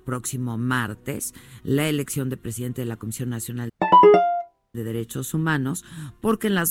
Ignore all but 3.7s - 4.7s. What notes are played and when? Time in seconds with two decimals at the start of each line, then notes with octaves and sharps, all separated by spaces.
3.81 A5
3.92 B5
4.03 G#4
4.14 F5